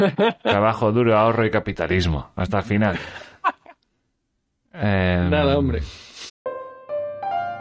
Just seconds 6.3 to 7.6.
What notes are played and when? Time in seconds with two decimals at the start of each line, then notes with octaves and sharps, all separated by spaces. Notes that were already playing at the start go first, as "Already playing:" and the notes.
6.46 C5
6.89 D5
7.23 G5
7.31 F5